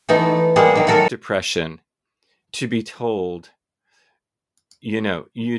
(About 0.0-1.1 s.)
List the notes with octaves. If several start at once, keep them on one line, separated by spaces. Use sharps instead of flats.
E3 A3 B3 D#4
G3 G#3 A#3 G#4 F#5
D#3 F#3
A3 F#4 A4 A#4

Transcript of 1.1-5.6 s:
depression to be told, you know, you